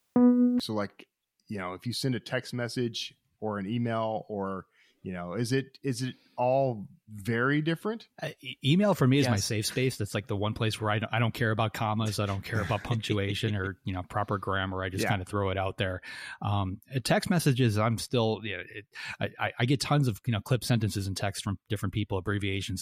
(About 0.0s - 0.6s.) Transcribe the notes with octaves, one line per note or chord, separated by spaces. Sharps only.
B3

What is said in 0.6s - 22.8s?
So, like, you know, if you send a text message or an email or you know is it is it all very different? Uh, e- email for me is yes. my safe space. That's like the one place where I don't, I don't care about commas. I don't care about punctuation or you know proper grammar. I just yeah. kind of throw it out there. Um, text messages i'm still you know, it, I, I get tons of you know clip sentences and text from different people abbreviations